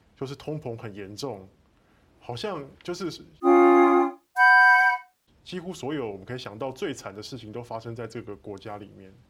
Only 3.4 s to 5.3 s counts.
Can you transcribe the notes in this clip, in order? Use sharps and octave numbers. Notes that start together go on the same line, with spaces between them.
C#4 F4 G5 D#6
F#5 B5 G6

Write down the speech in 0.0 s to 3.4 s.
就是通膨很严重，好像就是